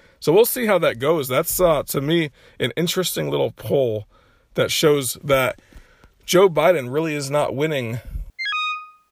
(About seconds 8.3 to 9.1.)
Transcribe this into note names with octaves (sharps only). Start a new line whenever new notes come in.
C7
G#6
D#6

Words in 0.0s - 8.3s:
So we'll see how that goes. That's, uh, to me, an interesting little poll that shows that Joe Biden really is not winning